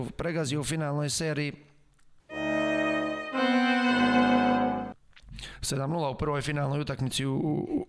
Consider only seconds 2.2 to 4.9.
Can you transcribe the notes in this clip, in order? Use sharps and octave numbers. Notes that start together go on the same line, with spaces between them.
D2 D#4 D#5
B3 C4 C5 F#5
G#1 F#2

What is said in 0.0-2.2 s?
pregazi u finalnoj seriji